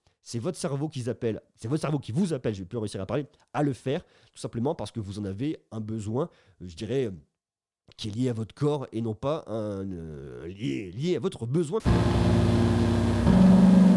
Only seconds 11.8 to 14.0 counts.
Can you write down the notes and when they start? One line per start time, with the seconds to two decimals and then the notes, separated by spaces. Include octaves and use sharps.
11.85 C2 G2 A#2 F3
13.26 C3 F#3 G#3 A#3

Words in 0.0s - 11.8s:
C'est votre cerveau qui appelle, c'est votre cerveau qui vous appelle, je vais plus réussir à parler, à le faire, tout simplement parce que vous en avez un besoin, je dirais, qui est lié à votre corps et non pas euh, lié, lié à votre besoin